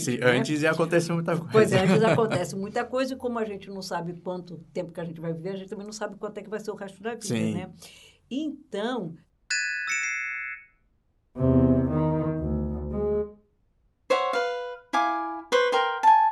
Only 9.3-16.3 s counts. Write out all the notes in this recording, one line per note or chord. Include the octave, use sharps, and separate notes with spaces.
F#6 G#6 A6 B6 D#7 E7
E6 A#6 C#7 D7 E7
C7
E2 C3
D#3
D2
G#3
C5 C#5 E5 F#5
B4 F5
E4 F5 G#5 D6
B4 C5 C#6
A#4 G5 C6
G#5 A5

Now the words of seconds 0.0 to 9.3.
sim. né? Antes ia acontecer muita coisa. Pois é, antes acontece muita coisa e como a gente não sabe quanto tempo que a gente vai viver, a gente também não sabe quanto é que vai ser o resto da vida, Sim. né? Então,